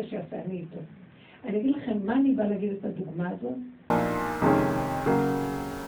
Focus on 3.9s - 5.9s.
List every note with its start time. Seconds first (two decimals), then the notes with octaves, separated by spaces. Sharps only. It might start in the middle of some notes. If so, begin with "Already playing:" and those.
Already playing: B1 A#2 F3 A#3 D4
4.42 F2 C3 D#3 G#3 C#4
5.06 C#3 F#3 A#3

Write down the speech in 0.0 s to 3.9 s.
שיעשה, אני איתו. אני אגיד לכם מה אני באה להגיד את הדוגמה הזאת,